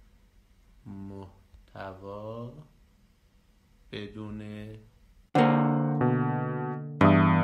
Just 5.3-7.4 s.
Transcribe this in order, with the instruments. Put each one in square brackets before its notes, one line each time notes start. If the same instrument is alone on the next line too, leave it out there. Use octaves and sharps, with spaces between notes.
[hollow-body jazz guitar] D3 A#3 [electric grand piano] C5 D5 F#5
[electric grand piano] B2
[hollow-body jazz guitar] E2 [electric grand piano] G2 E5 D#6